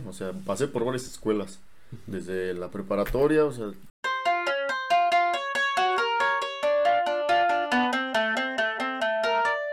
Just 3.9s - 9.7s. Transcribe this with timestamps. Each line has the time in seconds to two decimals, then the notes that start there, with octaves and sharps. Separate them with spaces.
4.04 C5
4.25 F4
4.47 C#4
4.69 C5
4.90 F4
5.12 F4
5.34 C#5
5.55 C#5
5.77 F#4
5.98 A#4
6.20 C#5
6.42 C#5
6.63 D4
6.85 F4
7.06 D4
7.29 F4
7.49 D4
7.72 B3
7.93 C4
8.14 A3
8.37 C4
8.58 A3
8.80 C4
9.01 A3
9.24 A#4
9.45 D5